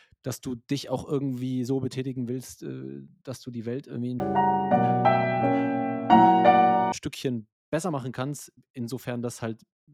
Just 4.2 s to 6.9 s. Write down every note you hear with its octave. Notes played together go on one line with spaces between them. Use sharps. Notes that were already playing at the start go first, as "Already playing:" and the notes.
Already playing: F#2 C#3 G3 C#4 E4 D5 F#5
F#5 A#5
B2 F#3 A#3 D5 F#5
E5 G5
A#2 A#3 C#4
A#2 F#3 A#3 E4 F#5 A#5
D5 F#5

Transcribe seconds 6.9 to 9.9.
Stückchen besser machen kannst, insofern das halt